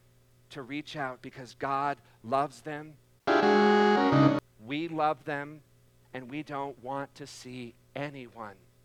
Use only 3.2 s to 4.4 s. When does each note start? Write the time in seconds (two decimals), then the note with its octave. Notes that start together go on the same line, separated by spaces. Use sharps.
3.27 D4 E4 F4 G4 G#4
3.43 G#3 F#4 G#4
3.97 C#4 A#4
4.12 C#3 D4 D#4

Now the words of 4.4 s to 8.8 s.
we love them, and we don't want to see anyone